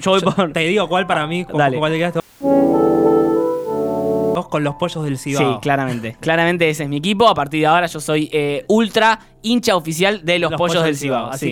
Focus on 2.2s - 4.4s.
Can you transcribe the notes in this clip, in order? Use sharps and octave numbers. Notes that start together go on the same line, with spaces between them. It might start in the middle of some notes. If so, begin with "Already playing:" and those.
E2 D3 G3 C#4
A4
A4
B4
F#2 D3 F#3 A3 A4
A4